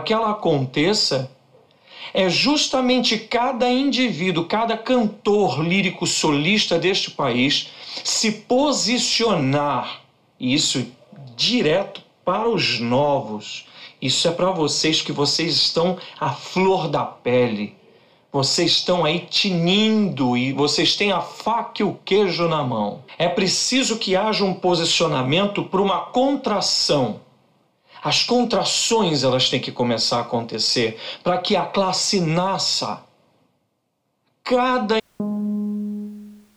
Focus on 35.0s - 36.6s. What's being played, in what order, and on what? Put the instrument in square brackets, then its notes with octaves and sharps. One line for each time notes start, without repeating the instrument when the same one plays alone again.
[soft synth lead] G#3